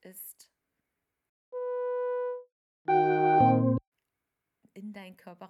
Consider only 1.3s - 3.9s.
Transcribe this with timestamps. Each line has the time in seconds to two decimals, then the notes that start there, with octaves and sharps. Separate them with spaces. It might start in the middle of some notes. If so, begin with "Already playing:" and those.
1.55 B4
2.88 D#3 F#4 G5
3.40 A#2 C4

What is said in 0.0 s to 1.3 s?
ist